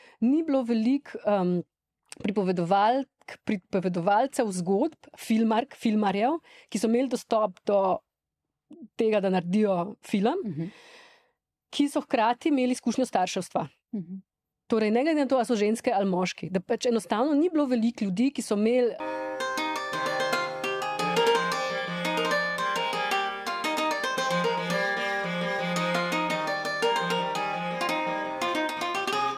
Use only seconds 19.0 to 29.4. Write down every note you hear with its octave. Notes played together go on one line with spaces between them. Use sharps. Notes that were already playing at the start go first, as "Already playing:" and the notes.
Already playing: C3 D#4
C5
D#4 D#5
D5
C3 D#3 C5
D5
C5
F4 F5
G4
G#4
D3 F3 G#4
G3 A#3 A#4
A#4
F3 G#3 C5
G#3 C4 D5
G3 A#3
G3
F3 G#3
D#4 D#5
A#4
C5
D5
G3 A#3 C5
G#3 C4 A#4
G3 A#3 G#4
G4
F4 F5
D#4 D#5
D#4 D#5
D5
C5
G#3 C4 C5
F3 G#3 C5
F3 G#3 A#4
F3 G#3
G3 A#3 D5
G3 A#3
F3 G#3
G3 A#3
F3 G#3
F3 G#3 D#4 D#5
F4 F5
D#4 D#5
D#3 G3 D#4 D#5
D5
D5
G3 A#3 A#4
F3 G#3 C5
A#4
D#3 G3
D#3 G3 G#4
F3 G#3
G3 A#3
F4
G#3 C4 D#4
G3 A#3
C3
A#2 F4
D#4
D#4
A#2 F4
A#2 G4
G4
C3 G#4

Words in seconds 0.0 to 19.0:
ni bilo veliko um, pripovedoval. Pripovedovalcev zgodb, filmark, filmarjev, ki so imeli dostop do tega, da naredijo film, uh mhm. -huh. ki so hkrati imeli izkušnjo starševstva. Uh mhm. -huh. Torej, ne glede na to, ali so ženske ali moški, da pač enostavno ni bilo veliko ljudi, ki so imeli.